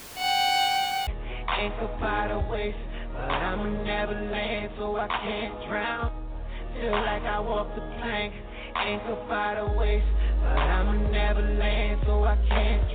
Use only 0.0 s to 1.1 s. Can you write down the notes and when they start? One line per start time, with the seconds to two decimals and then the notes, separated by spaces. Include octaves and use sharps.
0.18 F#5 G5